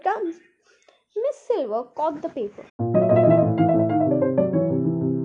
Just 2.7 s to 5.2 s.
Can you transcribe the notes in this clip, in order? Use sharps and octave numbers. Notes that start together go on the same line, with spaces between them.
A#2
F#3 D#5
E5
A#2 D#5
E5
D#5
E3 E5
D#5
A2
E3 F5
E5
A2
E5
D#3 F5
E5
C3
D5
C3 C5
F#3 D5
E3 C#5
C3
E3
C3